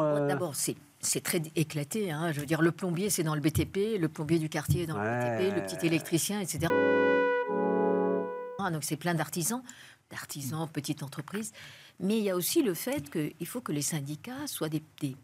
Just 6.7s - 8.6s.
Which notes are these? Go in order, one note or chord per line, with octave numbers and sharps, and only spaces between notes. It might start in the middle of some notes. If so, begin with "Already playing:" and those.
Already playing: G#2 F#3 C#4 B4
A2 F#3 A3 C#4 G#4 B4